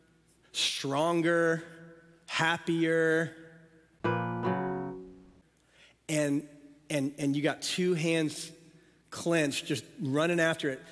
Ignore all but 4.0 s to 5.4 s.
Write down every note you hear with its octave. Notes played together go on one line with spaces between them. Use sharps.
A#2 F3 A#3 B4
C#3 F#3 B3